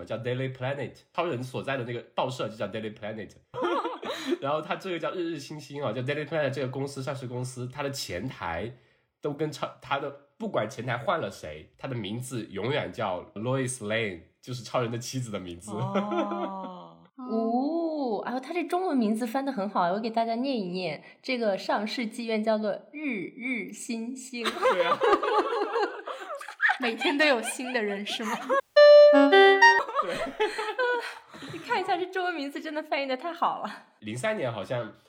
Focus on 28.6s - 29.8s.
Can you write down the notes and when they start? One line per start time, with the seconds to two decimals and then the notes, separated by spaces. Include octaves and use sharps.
28.77 D5
29.14 C#4
29.32 G4
29.62 A#5